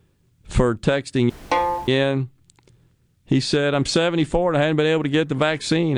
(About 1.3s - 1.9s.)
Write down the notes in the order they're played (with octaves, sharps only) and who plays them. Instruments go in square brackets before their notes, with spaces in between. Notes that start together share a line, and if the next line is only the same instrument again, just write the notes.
[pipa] F3